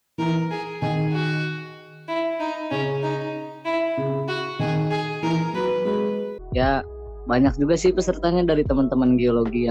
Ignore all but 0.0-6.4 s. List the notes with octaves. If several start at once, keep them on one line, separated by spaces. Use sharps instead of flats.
E3 A#4
G#4
D#3 G#4
F#4
E4
D#4
C#3 C#4
D#4
E4
C#3
F#4
D#3 G#4
G#4
E3 A#4
F#3 B4
G#3 B4